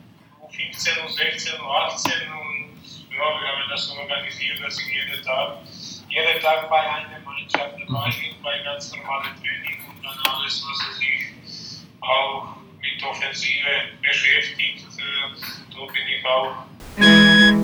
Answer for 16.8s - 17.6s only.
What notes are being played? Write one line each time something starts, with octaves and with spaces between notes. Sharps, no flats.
E3 G#3 G#6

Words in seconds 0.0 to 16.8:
U15, U16, U18 und ja, wir haben das so organisiert, dass ich jeden Tag, jeden Tag bei einem Mannschaft dabei bin, bei ganz normalen Training und dann alles, was sich auch mit Offensive beschäftigt. Äh, da bin ich auch,